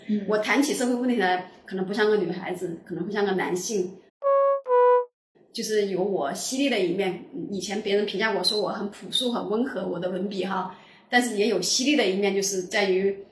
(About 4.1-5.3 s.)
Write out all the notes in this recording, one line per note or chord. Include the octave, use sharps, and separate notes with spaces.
C#5
B4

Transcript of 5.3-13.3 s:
就是有我犀利的一面。以前别人评价我说我很朴素、很温和，我的文笔哈，但是也有犀利的一面，就是在于